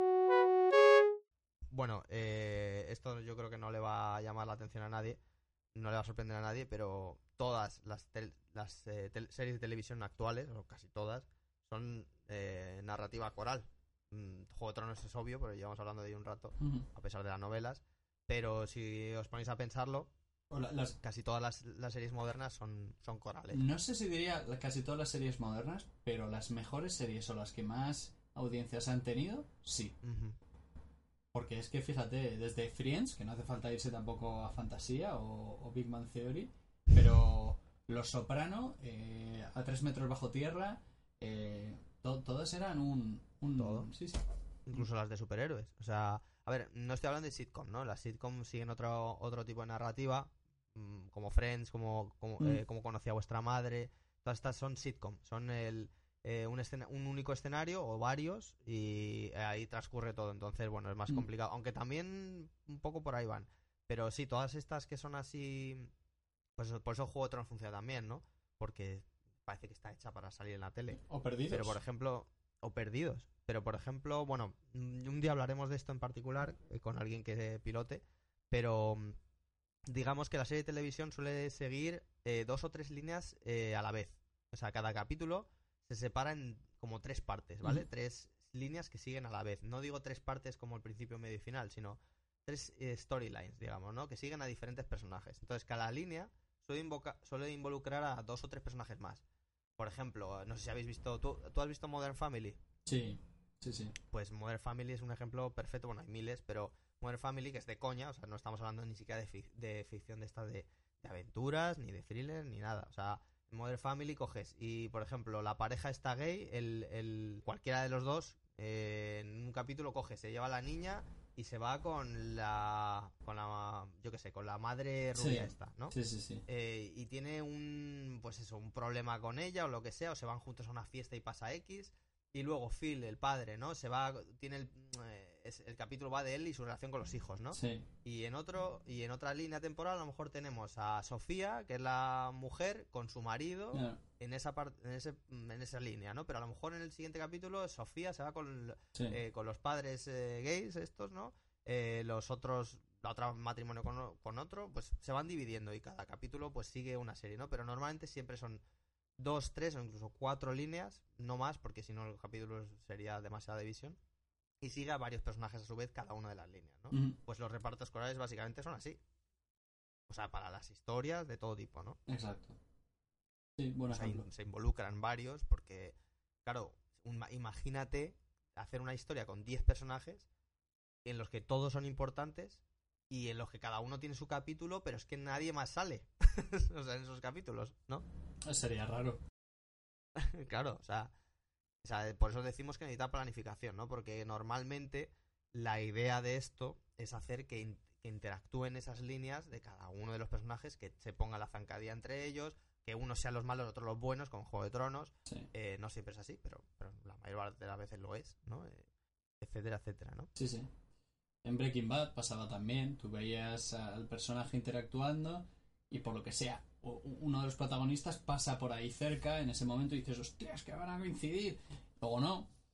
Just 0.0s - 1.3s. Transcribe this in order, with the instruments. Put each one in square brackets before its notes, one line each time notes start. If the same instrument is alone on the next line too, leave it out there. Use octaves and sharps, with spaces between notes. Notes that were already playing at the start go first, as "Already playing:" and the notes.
Already playing: [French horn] F#4
[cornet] B4
[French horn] G#4 [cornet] C#5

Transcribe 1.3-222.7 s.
bueno, eh, esto yo creo que no le va a llamar la atención a nadie, no le va a sorprender a nadie, pero todas las, tel- las eh, tel- series de televisión actuales, o casi todas, son eh, narrativa coral. Mm, Juego de Tronos es obvio, pero llevamos hablando de ello un rato, a pesar de las novelas. Pero si os ponéis a pensarlo, O la- las, casi todas las, las series modernas son, son corales. No sé si diría casi todas las series modernas, pero las mejores series o las que más audiencias han tenido, sí. Porque es que fíjate, desde Friends, que no hace falta irse tampoco a Fantasía o, o Big Man Theory, pero Los Soprano, eh, A tres metros bajo tierra, eh, to- todas eran un... un Todo. Sí, sí. incluso las de superhéroes. O sea, a ver, no estoy hablando de sitcom, ¿no? Las sitcom siguen otro, otro tipo de narrativa, mm, como Friends, como, como, Mm. eh, como conocía vuestra madre. Todas estas son sitcom, son el, eh, un, escena- un único escenario o varios y ahí transcurre todo. Entonces, bueno, es más Mm. complicado. Aunque también un poco por ahí van. Pero sí, todas estas que son así, pues por eso Juego de Tronos funciona también, ¿no? Porque parece que está hecha para salir en la tele. O Perdidos. Pero por ejemplo, o perdidos. Pero por ejemplo, bueno, un día hablaremos de esto en particular eh, con alguien que pilote. Pero mm, digamos que la serie de televisión suele seguir eh, dos o tres líneas eh, a la vez. O sea, cada capítulo se separa en como tres partes, ¿vale? Tres líneas que siguen a la vez. No digo tres partes como el principio, medio y final, sino tres storylines, digamos, ¿no? Que siguen a diferentes personajes. Entonces, cada línea suele, invoca- suele involucrar a dos o tres personajes más. Por ejemplo, no sé si habéis visto. ¿Tú, tú has visto Modern Family? Sí, sí, sí. Pues Modern Family es un ejemplo perfecto. Bueno, hay miles, pero Modern Family, que es de coña, o sea, no estamos hablando ni siquiera de, fic- de ficción de esta de, de aventuras, ni de thriller, ni nada. O sea, en Modern Family coges y, por ejemplo, la pareja está gay, el, el, cualquiera de los dos, eh, en un capítulo coge, se lleva a la niña y se va con la. con la. yo qué sé, con la madre rubia Sí. esta, ¿no? Sí, sí, sí. eh, y tiene un pues eso un problema con ella o lo que sea o se van juntos a una fiesta y pasa X y luego Phil el padre no se va tiene el, eh, es- el capítulo va de él y su relación con los hijos no Sí. y en otro y en otra línea temporal a lo mejor tenemos a Sofía que es la mujer con su marido en esa parte en ese en esa línea no pero a lo mejor en el siguiente capítulo Sofía se va con sí. eh, con los padres eh, gays estos, ¿no? Eh, los otros, la otra matrimonio con, con otro, pues se van dividiendo y cada capítulo pues sigue una serie, ¿no? Pero normalmente siempre son dos, tres o incluso cuatro líneas, no más, porque si no el capítulo sería demasiada división. Y sigue a varios personajes a su vez cada una de las líneas, ¿no? Pues los repartos corales básicamente son así. O sea, para las historias de todo tipo, ¿no? Exacto. Sí, buen O sea, ejemplo. in- se involucran varios porque, claro, un- imagínate hacer una historia con 10 personajes en los que todos son importantes y en los que cada uno tiene su capítulo, pero es que nadie más sale. o sea, en esos capítulos, ¿no? Sería raro. claro, o sea, o sea, por eso decimos que necesita planificación, ¿no? Porque normalmente la idea de esto es hacer que, in- que interactúen esas líneas de cada uno de los personajes, que se ponga la zancadilla entre ellos, que unos sean los malos, otros los buenos, con Juego de Tronos. Sí. Eh, no siempre es así, pero, pero la mayor parte de las veces lo es, ¿no? Eh, etcétera, etcétera, ¿no? Sí, sí. En Breaking Bad pasaba también. Tú veías al personaje interactuando y por lo que sea, uno de los protagonistas pasa por ahí cerca en ese momento y dices, hostias, que van a coincidir. Luego no,